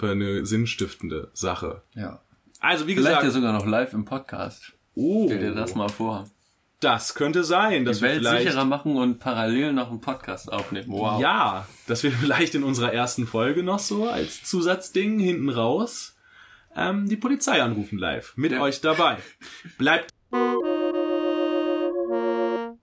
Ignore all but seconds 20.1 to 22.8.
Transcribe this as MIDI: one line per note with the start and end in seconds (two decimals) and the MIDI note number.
20.33 20.54 59
20.33 20.60 66
20.33 20.60 70
20.33 20.60 84
20.60 20.88 63
20.60 22.56 65
20.60 22.56 73
20.93 21.89 63
22.05 22.70 58